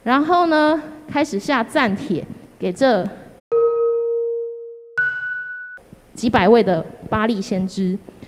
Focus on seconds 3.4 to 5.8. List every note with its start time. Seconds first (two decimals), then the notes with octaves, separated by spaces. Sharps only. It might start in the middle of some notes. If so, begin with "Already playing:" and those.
3.52 A#4
4.98 F#6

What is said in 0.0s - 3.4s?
然后呢，开始下战帖给这